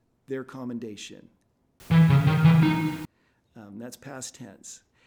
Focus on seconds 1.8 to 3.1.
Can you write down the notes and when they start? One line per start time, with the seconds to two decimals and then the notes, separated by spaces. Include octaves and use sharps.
1.91 E3
2.09 C#3
2.27 D#3
2.44 E3
2.63 D#4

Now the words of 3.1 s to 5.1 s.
Um, that's past tense.